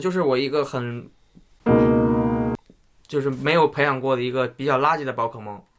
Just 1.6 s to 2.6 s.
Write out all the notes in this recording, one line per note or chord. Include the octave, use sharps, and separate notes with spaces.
C#2 B2 A#3 D#4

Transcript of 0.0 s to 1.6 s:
就是我一个很，